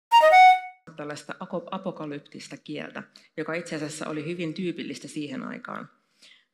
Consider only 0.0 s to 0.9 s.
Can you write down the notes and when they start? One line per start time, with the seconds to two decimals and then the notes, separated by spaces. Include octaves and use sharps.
0.12 A#5
0.22 D#5
0.31 F#5